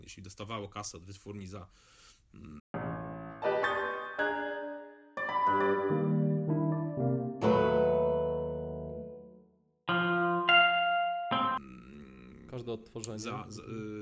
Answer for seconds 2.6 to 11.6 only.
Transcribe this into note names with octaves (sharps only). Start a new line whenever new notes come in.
A1
G4 B4 D5 D#5 A5
C6 C#6 D#6 G6 A6
D4 G#4 A#5 F#6 G#6
D5
B5
G2
D5
D#3 G3 A#3
D#3 D4 E4
D5
C3 A#3
D#2 F#3 A3 B4
F3
F5
C4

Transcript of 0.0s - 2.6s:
Jeśli dostawało kasę od wytwórni za